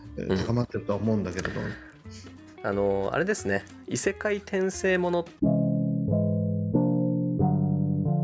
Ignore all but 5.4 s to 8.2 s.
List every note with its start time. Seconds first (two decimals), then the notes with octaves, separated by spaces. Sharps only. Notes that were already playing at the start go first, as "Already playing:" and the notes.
5.42 C3 E3 G#3 C#4
6.08 G#2 E3 G#3
6.73 C3 F3 A#3 D4
7.39 G2 D3 F#3
8.05 D3 F3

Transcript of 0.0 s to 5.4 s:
高まってるとは思うんだけれど、あのあれですね。異世界転生ものっ